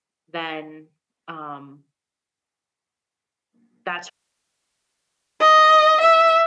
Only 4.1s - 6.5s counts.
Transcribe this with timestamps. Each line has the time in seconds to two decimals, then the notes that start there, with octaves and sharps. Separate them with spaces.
5.41 D#5
6.01 E5